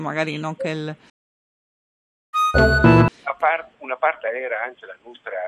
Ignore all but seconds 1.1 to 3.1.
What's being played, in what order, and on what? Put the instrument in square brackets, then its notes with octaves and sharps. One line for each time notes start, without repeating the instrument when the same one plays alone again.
[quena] D#6
[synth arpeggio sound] C#2 C3 A3 [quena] F#6
[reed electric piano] A#2 [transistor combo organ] E3 [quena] A5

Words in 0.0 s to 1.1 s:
magari non che il...